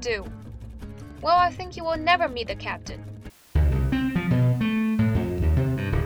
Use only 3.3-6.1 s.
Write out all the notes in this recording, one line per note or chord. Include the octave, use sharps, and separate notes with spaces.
D2
C2
C4
F3
B2
A3
A2
F2
D#2
C3
G2
D1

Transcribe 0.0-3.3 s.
do? Well, I think he will never meet the captain.